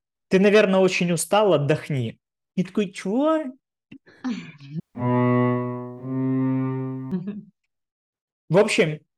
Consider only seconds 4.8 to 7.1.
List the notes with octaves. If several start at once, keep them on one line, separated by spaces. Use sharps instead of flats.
B2
C3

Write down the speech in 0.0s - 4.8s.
ты, наверное, очень устал, отдохни. И такой, чего?